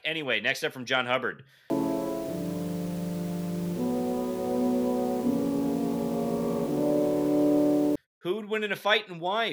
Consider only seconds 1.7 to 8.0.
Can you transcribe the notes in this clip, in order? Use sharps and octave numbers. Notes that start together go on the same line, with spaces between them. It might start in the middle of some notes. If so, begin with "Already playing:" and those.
Already playing: C#3 F3 A3 C#4 E4
G2 D3 F3
A2 F#3 B3
E2 C#3 F3 A#3 C#4
D3 F#3 B3 D4